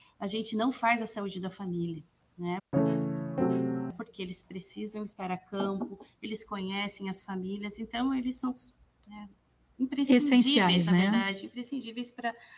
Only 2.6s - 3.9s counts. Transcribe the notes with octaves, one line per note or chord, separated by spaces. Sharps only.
C#3 E3 A3 C#5
C3 F#3 A3 C4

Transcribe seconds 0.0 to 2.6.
a gente não faz a saúde da família. né?